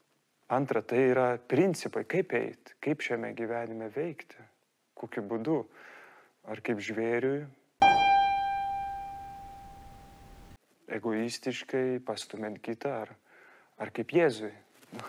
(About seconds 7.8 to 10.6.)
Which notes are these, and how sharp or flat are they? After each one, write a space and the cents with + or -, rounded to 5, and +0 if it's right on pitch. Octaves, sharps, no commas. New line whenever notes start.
G5 +15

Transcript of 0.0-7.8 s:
Antra, tai yra principai, kaip eiti, kaip šiame gyvenime veikti, kokiu būdu. Ar kaip žvėriui,